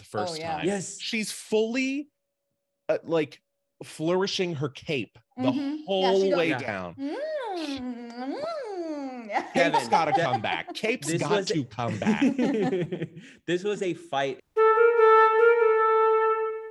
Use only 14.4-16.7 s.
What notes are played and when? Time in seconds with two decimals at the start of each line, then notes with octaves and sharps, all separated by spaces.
14.56 A4
14.76 A#4
14.96 A4
15.38 A#4
15.59 A4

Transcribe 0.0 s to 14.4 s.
the first Oh, yeah. time, Yes. she's fully, uh, like, flourishing her cape the Mhm. Whole she way Yeah. down. Mm, yeah. Kevin, Cape's got to come back. Cape's this got was- to come back. this was a fight